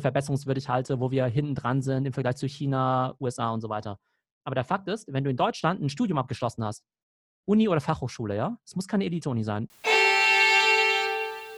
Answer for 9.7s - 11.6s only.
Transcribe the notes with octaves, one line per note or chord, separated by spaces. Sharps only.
G4 A4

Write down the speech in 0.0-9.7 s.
verbesserungswürdig halte, wo wir hinten dran sind im Vergleich zu China, USA und so weiter. Aber der Fakt ist, wenn du in Deutschland ein Studium abgeschlossen hast, Uni oder Fachhochschule, ja? Es muss keine Elite-Uni sein,